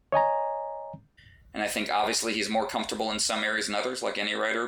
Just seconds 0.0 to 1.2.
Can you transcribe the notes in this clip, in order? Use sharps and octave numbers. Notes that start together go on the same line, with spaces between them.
C#5 D#5 G#5 A#5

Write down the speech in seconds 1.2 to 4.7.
And I think obviously he's more comfortable in some areas than others, like any writer,